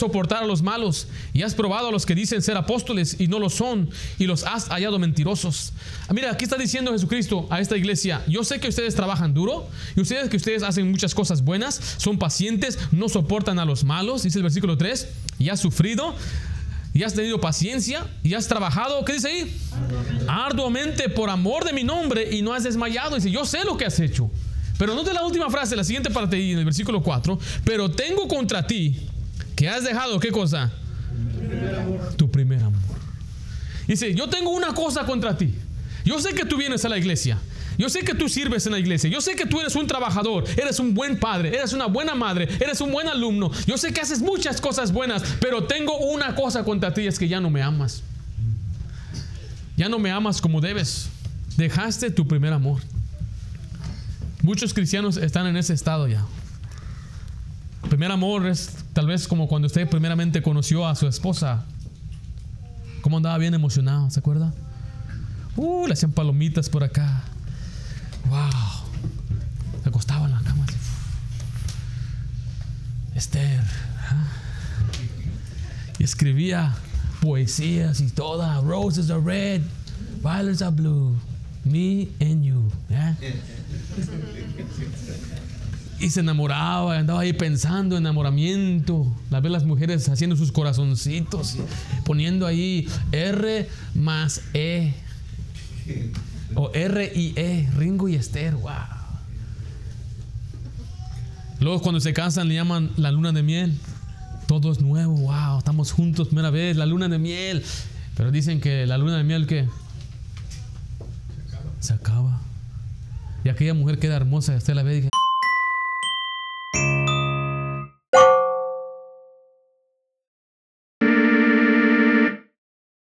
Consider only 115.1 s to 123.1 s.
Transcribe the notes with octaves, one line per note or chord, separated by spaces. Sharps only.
C6
B6
G7
C#2 C7 D7 E7
D#6
C5 F#5 A5 C#6 D6
A3 A#3 D4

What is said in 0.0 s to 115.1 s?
soportar a los malos, y has probado a los que dicen ser apóstoles y no lo son, y los has hallado mentirosos. Ah, mira, aquí está diciendo Jesucristo a esta iglesia, yo sé que ustedes trabajan duro, y ustedes que ustedes hacen muchas cosas buenas, son pacientes, no soportan a los malos, dice el versículo 3, y has sufrido, y has tenido paciencia, y has trabajado, ¿qué dice ahí? Arduamente por amor de mi nombre, y no has desmayado. Dice, yo sé lo que has hecho. Pero note la última frase, la siguiente parte en el versículo 4. Pero tengo contra ti has dejado, ¿qué cosa? Tu primer amor. Dice, yo tengo una cosa contra ti. Yo sé que tú vienes a la iglesia. Yo sé que tú sirves en la iglesia. Yo sé que tú eres un trabajador. Eres un buen padre. Eres una buena madre. Eres un buen alumno. Yo sé que haces muchas cosas buenas. Pero tengo una cosa contra ti. Es que ya no me amas. Ya no me amas como debes. Dejaste tu primer amor. Muchos cristianos están en ese estado ya. Primer amor es tal vez como cuando usted primeramente conoció a su esposa. Cómo andaba bien emocionado, ¿se acuerda? Uh, le hacían palomitas por acá. Wow. Se acostaba en la cama. Esther. Y escribía poesías y toda. Roses are red, violets are blue. Me and you. ¿eh? Y se enamoraba, andaba ahí pensando, enamoramiento. La ve las mujeres haciendo sus corazoncitos, poniendo ahí R más E. O R y E, Ringo y Esther, wow. Luego cuando se casan le llaman la luna de miel. Todo es nuevo, wow, estamos juntos primera vez, la luna de miel. Pero dicen que la luna de miel que se acaba. Y aquella mujer queda hermosa, usted la ve y dije,